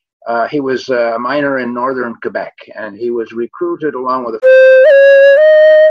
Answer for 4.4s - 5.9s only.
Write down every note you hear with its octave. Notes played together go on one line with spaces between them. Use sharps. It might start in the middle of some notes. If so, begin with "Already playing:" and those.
C5
D#5
C#5
D#5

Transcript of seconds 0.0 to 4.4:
uh, he was a miner in northern Quebec, and he was recruited along with a